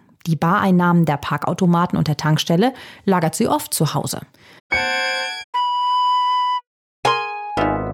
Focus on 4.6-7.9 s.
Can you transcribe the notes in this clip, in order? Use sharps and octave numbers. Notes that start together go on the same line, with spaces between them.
C5 F#5 A5 G#6 C#7 D7
B5
G#4 A#4 G#5 C6
G#1 B3 D#4 F4 E5